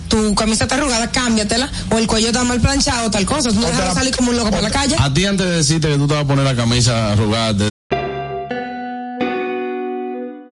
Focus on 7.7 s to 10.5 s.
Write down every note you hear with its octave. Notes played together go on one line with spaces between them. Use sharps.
C#2 G4 F5
B3
B3 D4 F#4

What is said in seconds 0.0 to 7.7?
tu camisa está arrugada, cámbiatela, o el cuello está mal planchado, tal cosa. No dejas salir como un loco por la calle. A ti antes de decirte que tú te vas a poner la camisa arrugada, te